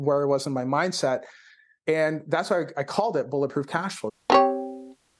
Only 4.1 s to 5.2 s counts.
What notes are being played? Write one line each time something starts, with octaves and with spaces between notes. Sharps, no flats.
C4 G4 C#5